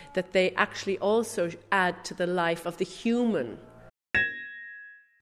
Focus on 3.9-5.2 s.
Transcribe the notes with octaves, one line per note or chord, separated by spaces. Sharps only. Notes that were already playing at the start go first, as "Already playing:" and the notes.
G#6 A#6 E7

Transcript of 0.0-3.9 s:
that they actually also add to the life of the human